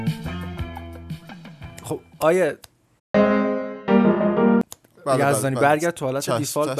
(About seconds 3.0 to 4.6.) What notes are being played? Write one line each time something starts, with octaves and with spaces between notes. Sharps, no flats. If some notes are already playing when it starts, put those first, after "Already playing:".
G#3 C4
G3 A#3
F3 G#3
F3 G#3
G3 A#3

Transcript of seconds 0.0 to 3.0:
آیه